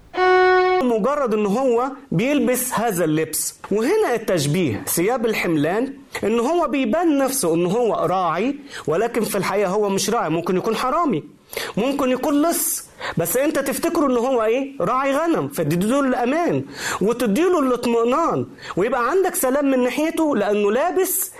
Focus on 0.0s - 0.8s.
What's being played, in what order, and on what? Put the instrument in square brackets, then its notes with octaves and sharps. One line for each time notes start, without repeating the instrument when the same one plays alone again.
[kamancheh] F#4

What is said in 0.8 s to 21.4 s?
مجرد إن هو بيلبس هذا اللبس؟ وهنا التشبيه ثياب الحملان إن هو بيبان نفسه إن هو راعي ولكن في الحقيقة هو مش راعي ممكن يكون حرامي. ممكن يكون لص بس انت تفتكره ان هو إيه؟ راعي غنم فديله الأمان وتديله الاطمئنان ويبقى عندك سلام من ناحيته لأنه لابس